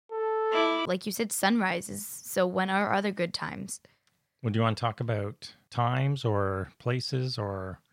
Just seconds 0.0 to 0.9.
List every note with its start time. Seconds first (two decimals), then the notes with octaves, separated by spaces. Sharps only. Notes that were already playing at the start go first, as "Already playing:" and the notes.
0.12 A4
0.52 E4 D6